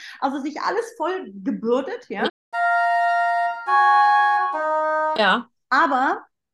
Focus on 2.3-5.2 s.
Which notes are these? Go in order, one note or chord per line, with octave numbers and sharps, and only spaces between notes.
F5 A#5
F#4 G#5
D#4